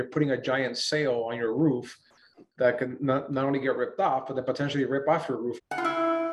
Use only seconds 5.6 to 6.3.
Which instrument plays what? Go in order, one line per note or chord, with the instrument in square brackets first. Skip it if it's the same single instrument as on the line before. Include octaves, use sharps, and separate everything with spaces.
[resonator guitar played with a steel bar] F#5
F4
E4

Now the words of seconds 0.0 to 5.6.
putting a giant sail on your roof that can not, not only get ripped off, but then potentially rip off your roof